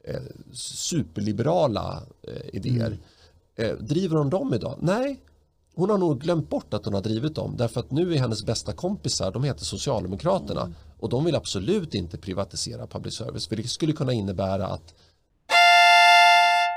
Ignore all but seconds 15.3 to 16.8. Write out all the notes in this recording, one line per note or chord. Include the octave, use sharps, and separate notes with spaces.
F5 A5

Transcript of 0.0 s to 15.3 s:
superliberala eh, idéer. Mm. Eh, driver hon dem idag? Nej, hon har nog glömt bort att hon har drivit dem därför att nu är hennes bästa kompisar, de heter Socialdemokraterna mm. och de vill absolut inte privatisera public service för det skulle kunna innebära att